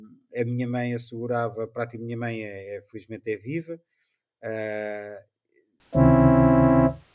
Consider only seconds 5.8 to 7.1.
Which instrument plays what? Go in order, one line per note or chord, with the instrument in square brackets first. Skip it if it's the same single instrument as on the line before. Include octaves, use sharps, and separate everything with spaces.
[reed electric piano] C#2 C3 D#3 [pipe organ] C4 C#4 E4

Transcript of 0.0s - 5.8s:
a minha mãe assegurava, praticamente a minha mãe é, é, felizmente é viva, uh,